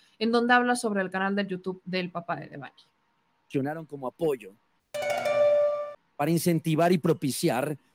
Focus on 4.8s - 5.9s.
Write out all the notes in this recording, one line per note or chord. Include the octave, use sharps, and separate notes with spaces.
D5
F#5
F5
E5
D5